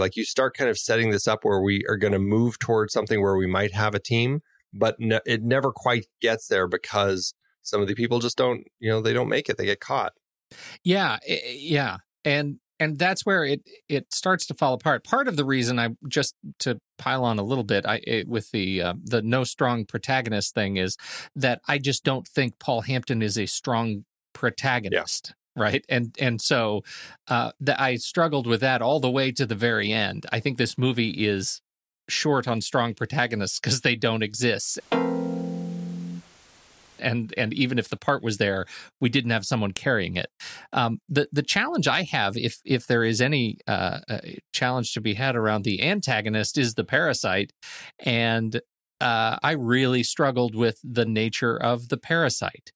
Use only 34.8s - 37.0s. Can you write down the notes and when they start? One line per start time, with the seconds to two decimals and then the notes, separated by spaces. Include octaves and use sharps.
34.92 F3 A3 C4 A#4 B4 F5